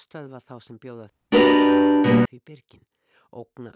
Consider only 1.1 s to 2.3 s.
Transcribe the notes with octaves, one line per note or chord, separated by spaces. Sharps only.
D4 F#4 G4 A#4 B4 D#5
B2 G3 A#3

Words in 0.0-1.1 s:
stöðva þá sem bjóða